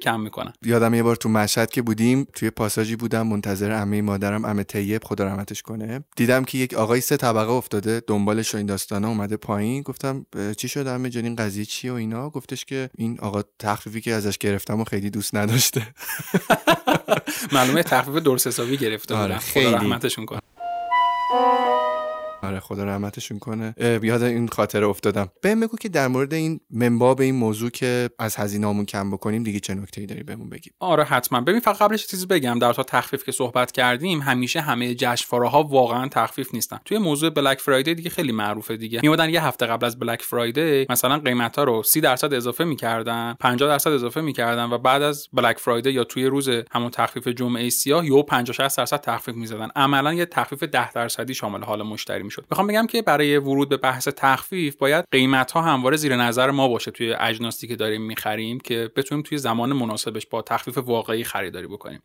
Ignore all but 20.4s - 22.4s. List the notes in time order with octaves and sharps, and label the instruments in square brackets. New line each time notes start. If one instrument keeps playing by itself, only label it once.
[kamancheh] F5
[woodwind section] B5
[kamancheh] B3 C4
D#5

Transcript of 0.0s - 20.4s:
کم می‌کنن. یادم یه بار تو مشهد که بودیم توی پاساژی بودم منتظر عمه مادرم عمه طیب خدا رحمتش کنه. دیدم که یک آقای سه طبقه افتاده دنبالش این داستانا اومده پایین. گفتم چی شده عمه جان؟ این قضیه چیه و اینا؟ گفتش که این آقا تخفیفی که ازش گرفتم و خیلی دوست نداشته. معلومه تخفیف درست حسابی گرفته آره خیلی خدا رحمتشون کنه.